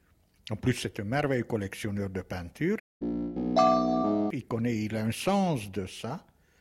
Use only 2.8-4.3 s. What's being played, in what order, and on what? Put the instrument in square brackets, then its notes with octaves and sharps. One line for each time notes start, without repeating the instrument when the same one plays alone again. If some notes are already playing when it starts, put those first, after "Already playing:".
[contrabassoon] A#1
B1
[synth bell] E5 F#5 D6
[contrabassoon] G#2